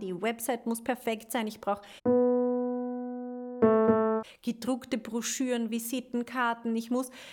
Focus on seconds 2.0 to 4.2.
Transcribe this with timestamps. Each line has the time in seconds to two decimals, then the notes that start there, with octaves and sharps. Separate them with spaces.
2.05 B3
3.62 A3
3.88 A3